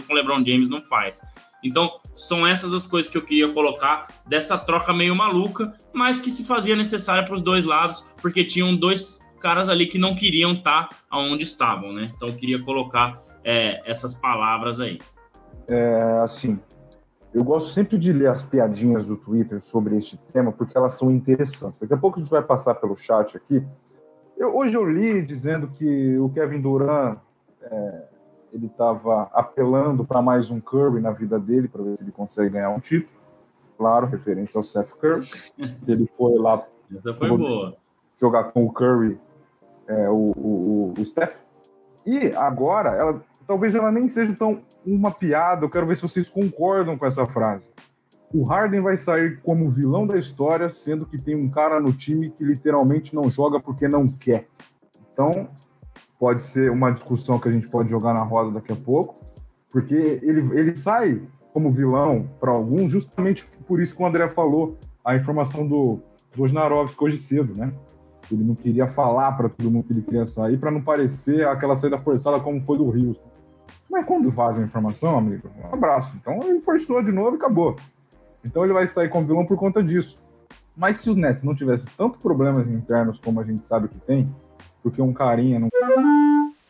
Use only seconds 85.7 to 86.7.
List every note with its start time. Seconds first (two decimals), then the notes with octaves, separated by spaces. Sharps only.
85.74 B4
85.81 B3
85.88 C5
85.96 C4
86.03 D4